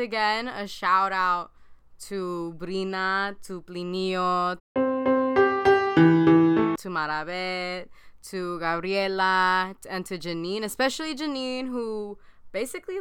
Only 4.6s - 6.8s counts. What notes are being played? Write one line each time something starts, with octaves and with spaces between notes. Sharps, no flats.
C4
C4
G4
G4
E3
E3
A3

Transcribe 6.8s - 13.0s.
to Marabet, to Gabriela, and to Janine, especially Janine, who basically